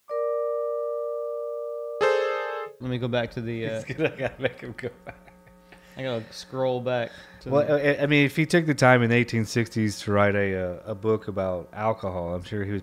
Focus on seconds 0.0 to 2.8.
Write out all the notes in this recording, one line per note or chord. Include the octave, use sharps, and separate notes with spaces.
A#4 D5 D6
G#4 A4 C5